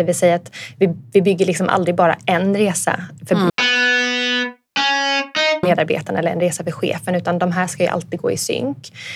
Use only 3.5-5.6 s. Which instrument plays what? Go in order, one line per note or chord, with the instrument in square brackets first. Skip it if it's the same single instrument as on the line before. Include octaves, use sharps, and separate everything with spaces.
[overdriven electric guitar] B3
C#4
D#4